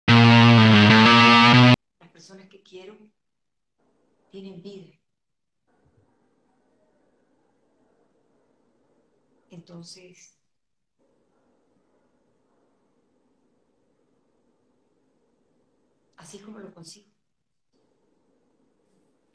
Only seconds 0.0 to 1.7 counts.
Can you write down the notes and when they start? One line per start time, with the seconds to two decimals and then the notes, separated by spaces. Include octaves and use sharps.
0.09 A#2
0.58 A2
0.73 G#2
0.90 A2
1.05 A#2
1.53 B2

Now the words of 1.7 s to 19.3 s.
Las personas que quiero tienen vida. Entonces, así como lo consigo.